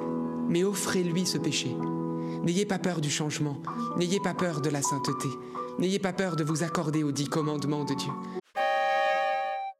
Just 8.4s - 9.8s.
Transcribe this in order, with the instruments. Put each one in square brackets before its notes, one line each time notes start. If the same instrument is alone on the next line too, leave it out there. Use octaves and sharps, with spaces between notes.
[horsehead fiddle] C#5 D#5 [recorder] G5